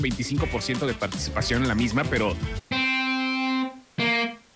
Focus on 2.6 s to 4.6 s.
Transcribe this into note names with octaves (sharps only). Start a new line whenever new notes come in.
C4
A#3